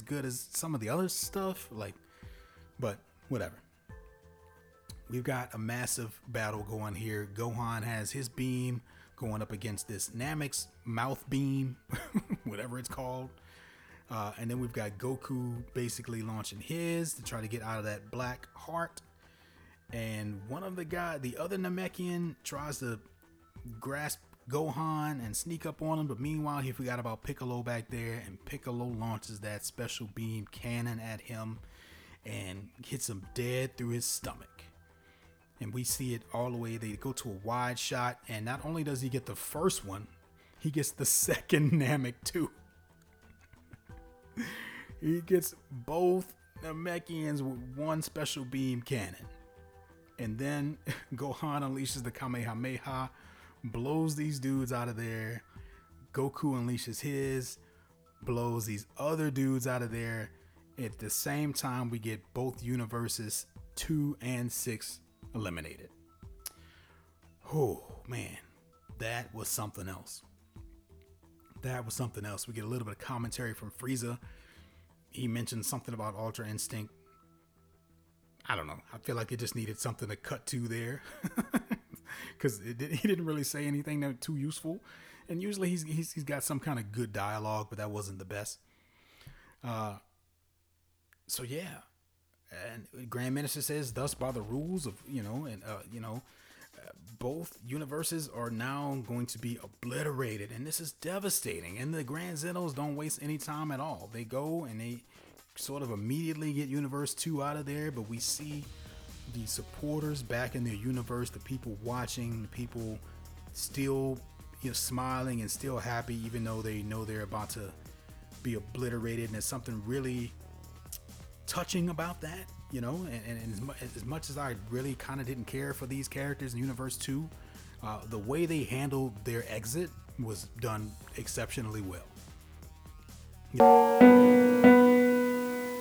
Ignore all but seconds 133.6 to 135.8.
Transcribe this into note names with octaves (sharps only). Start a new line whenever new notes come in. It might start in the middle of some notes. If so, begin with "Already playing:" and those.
Already playing: A#3 A#4 C#5 F#5 A5
B3
B3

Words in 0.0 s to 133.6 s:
good as some of the other stuff. Like, but whatever. We've got a massive battle going here. Gohan has his beam going up against this Namek's mouth beam, whatever it's called. Uh, and then we've got Goku basically launching his to try to get out of that black heart. And one of the guy, the other Namekian, tries to grasp Gohan and sneak up on him, but meanwhile he forgot about Piccolo back there, and Piccolo launches that special beam cannon at him and hits him dead through his stomach. And we see it all the way. They go to a wide shot, and not only does he get the first one, he gets the second Namek too. He gets both Namekians with one special beam cannon. And then Gohan unleashes the Kamehameha, blows these dudes out of there. Goku unleashes his, blows these other dudes out of there. At the same time, we get both universes, two and six, eliminated. Oh, man, that was something else that was something else. We get a little bit of commentary from Frieza. He mentioned something about Ultra Instinct. I don't know. I feel like it just needed something to cut to there, because he didn't really say anything that too useful. And usually he's, he's he's got some kind of good dialogue, but that wasn't the best. Uh, so yeah, and Grand Minister says, "Thus by the rules of you know, and uh, you know, both universes are now going to be obliterated, and this is devastating. And the Grand Zenos don't waste any time at all. They go and they sort of immediately get Universe 2 out of there, but we see the supporters back in their universe, the people watching, the people still you know smiling and still happy even though they know they're about to be obliterated and there's something really touching about that you know and, and as, much, as, i really kind of didn't care for these characters in universe 2 uh, the way they handled their exit was done exceptionally well. You